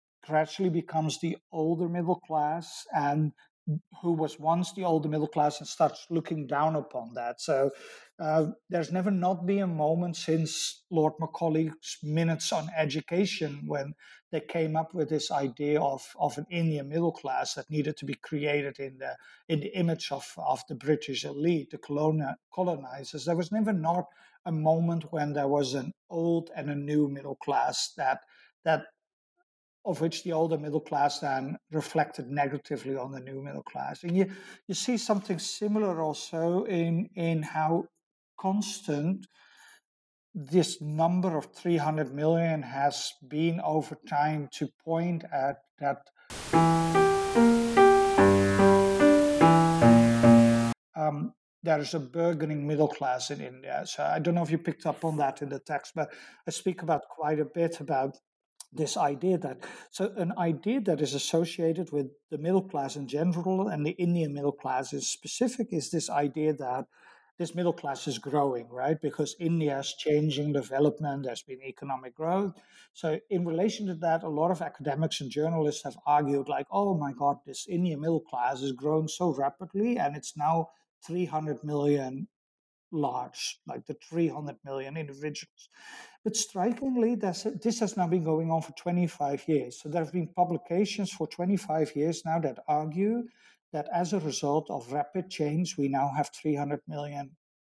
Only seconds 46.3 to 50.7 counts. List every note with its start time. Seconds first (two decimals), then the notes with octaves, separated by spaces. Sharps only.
46.53 E3
46.95 G4
47.35 A#3
47.77 G4
48.18 G2
48.59 G3
49.00 D4
49.41 E3
49.82 A#2
50.23 A#2